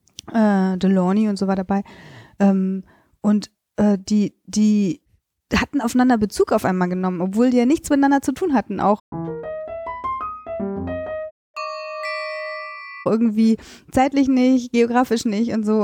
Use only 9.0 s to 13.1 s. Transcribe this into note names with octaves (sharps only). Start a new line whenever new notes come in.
E3
A#4
D#5
E5
B5
C6
D#6
E5
G3
F2
D#5
D#5
D#5 C#6 D6
B6 D7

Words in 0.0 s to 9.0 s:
äh, Delaunay und so war dabei. Ähm, und äh, die, die hatten aufeinander Bezug auf einmal genommen, obwohl die ja nichts miteinander zu tun hatten, auch